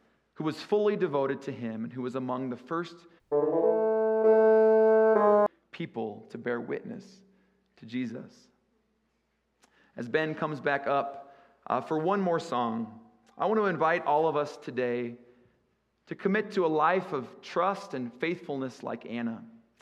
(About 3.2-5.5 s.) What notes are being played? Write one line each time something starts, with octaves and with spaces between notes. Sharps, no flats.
D3
D#3
E3
A3
A3
G#3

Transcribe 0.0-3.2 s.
who was fully devoted to Him, and who was among the first